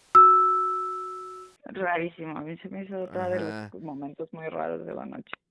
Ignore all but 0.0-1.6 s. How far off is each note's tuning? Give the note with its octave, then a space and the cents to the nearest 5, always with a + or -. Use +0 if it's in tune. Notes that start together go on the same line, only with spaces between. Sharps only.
F#4 +0 E6 -5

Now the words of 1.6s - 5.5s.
Rarísimo, a mí se me hizo otro de los momentos muy raros de la noche.